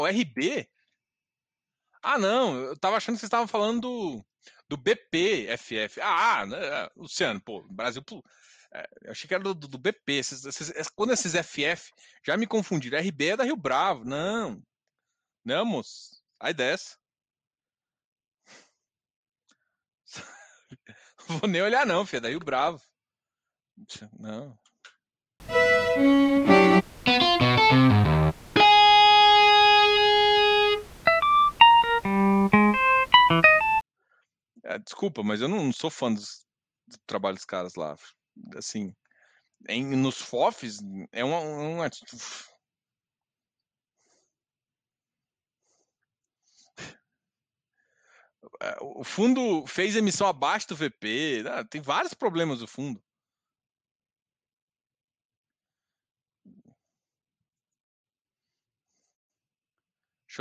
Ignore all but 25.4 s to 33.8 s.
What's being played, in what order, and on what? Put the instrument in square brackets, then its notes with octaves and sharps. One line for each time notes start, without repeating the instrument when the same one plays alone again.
[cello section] B4 E5
C#4
F#3 D4 E4 G4
[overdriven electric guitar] B3
F4
B2
A4
C3
G#2
D#2
[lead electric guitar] G#4 G#5
[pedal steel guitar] E5
D6
A#5
A#4
G3
G#3
C5
B5
E3
D#5
A5